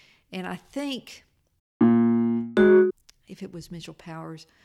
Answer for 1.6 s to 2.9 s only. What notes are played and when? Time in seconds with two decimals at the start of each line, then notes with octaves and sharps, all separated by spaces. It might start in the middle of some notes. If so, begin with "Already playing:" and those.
1.81 A#2
2.57 G#3 F#4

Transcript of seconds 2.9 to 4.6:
if it was Mitchell Powers.